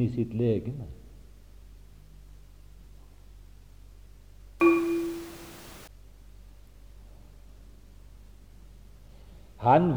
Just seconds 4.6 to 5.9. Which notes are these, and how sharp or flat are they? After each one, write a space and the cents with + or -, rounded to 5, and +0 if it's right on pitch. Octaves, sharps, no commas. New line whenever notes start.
E4 +35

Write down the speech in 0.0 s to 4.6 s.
i sitt legeme.